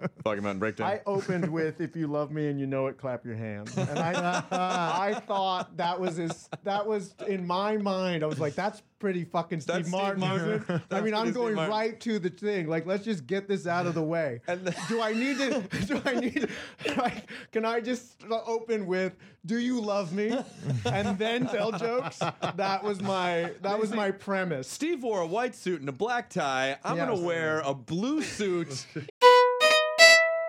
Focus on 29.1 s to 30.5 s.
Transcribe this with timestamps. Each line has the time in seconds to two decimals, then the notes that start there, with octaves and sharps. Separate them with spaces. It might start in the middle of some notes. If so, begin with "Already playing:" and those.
29.22 B4
29.61 D#5
29.99 E5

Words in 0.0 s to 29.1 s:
Talking about breakdown. I opened with "If you love me and you know it, clap your hands," and I, I thought that was his. That was in my mind. I was like, "That's pretty fucking Steve That's Steve Martin." Martin. I mean, I'm going right to the thing. Like, let's just get this out of the way. And the- do I need to? Do I need? Like, can I just open with "Do you love me?" and then tell jokes? That was my. That was my premise. Steve wore a white suit and a black tie. I'm Yes. gonna wear a blue suit